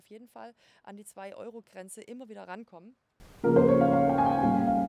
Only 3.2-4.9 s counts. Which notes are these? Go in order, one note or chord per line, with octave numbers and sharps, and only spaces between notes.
C#3 F3 A#3 A#4
C5
C#5
F5
F5
G5
G#5
G5
A#2 G3 C#4 F5
F5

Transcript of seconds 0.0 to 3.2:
auf jeden Fall an die 2-Euro-Grenze immer wieder rankommen.